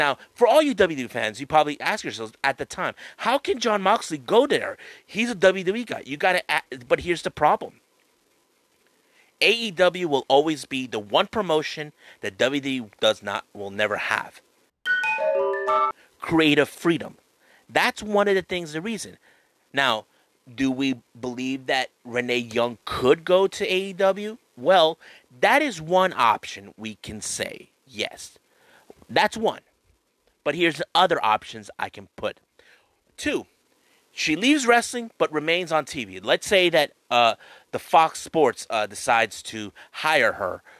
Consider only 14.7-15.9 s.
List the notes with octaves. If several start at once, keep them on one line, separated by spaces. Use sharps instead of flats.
F#6 A#6 G7
A5 D#7
C#5 D#5
G4 B5
A6
D#5 A5 D6 E6 C#7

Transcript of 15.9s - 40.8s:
Creative freedom. That's one of the things, the reason. Now, do we believe that Renee Young could go to AEW? Well, that is one option we can say yes. That's one. But here's the other options I can put. Two, she leaves wrestling but remains on TV. Let's say that uh, the Fox Sports uh, decides to hire her,